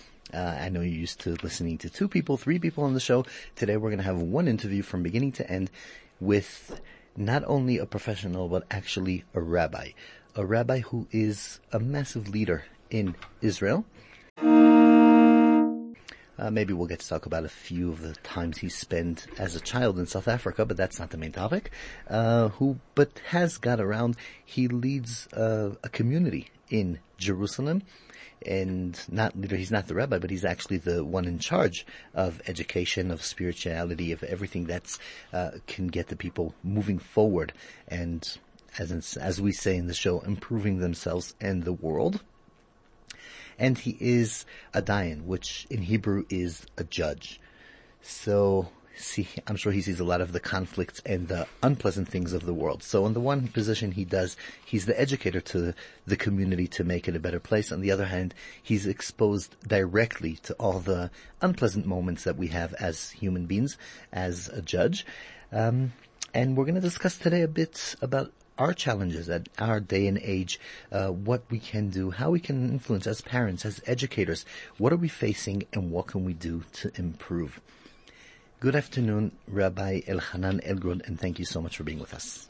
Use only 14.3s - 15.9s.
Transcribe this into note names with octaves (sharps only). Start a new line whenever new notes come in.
A#3 D#4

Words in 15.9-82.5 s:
uh, maybe we'll get to talk about a few of the times he spent as a child in South Africa, but that's not the main topic. Uh, who, but has got around. He leads uh, a community in Jerusalem, and not he's not the rabbi, but he's actually the one in charge of education, of spirituality, of everything that's uh, can get the people moving forward, and as in, as we say in the show, improving themselves and the world and he is a dayan, which in Hebrew is a judge. So see, I'm sure he sees a lot of the conflicts and the unpleasant things of the world. So on the one position he does, he's the educator to the community to make it a better place. On the other hand, he's exposed directly to all the unpleasant moments that we have as human beings, as a judge. Um, and we're going to discuss today a bit about our challenges at our day and age, uh, what we can do, how we can influence as parents, as educators. What are we facing and what can we do to improve? Good afternoon, Rabbi Elchanan Elgrod, and thank you so much for being with us.